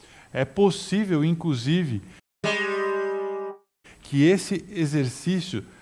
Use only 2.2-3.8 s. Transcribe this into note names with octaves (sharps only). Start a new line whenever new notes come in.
G3 G#3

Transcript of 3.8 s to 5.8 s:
que esse exercício